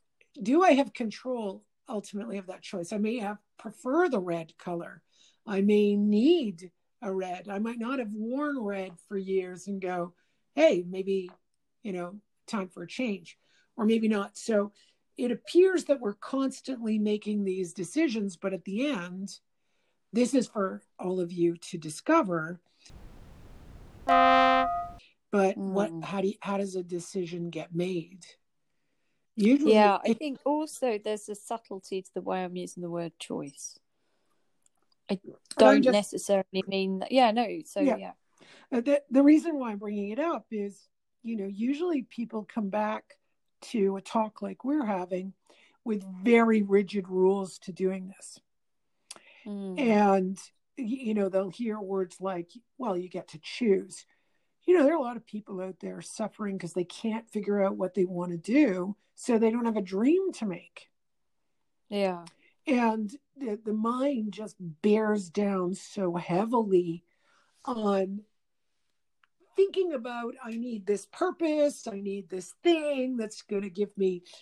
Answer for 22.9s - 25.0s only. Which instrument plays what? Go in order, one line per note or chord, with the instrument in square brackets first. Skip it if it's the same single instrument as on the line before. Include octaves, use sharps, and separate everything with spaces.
[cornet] C4 [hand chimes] F5 D#6